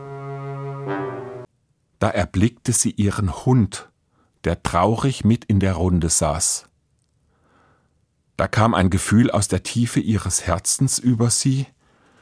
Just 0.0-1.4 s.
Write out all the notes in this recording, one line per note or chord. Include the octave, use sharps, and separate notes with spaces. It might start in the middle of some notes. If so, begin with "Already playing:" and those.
Already playing: C#3
G2 C3
B2
B2